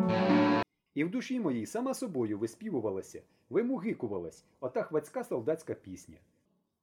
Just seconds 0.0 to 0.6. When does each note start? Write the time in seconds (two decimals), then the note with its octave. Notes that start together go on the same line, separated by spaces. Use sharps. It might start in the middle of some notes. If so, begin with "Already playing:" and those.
Already playing: F#3 A3
0.09 A2
0.19 G2
0.29 A2 A#3 D4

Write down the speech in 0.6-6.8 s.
І в душі моїй сама собою виспівувалася, вимугикувалась ота хвацька солдатська пісня.